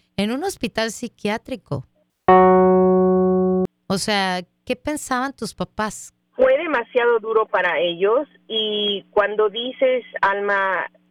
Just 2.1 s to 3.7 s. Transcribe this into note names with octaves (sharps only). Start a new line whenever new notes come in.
F#3 F#4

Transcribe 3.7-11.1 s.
O sea, ¿qué pensaban tus papás? Fue demasiado duro para ellos y cuando dices, Alma,